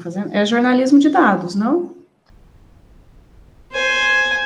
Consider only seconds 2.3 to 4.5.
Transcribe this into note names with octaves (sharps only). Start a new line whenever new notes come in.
C5 G#5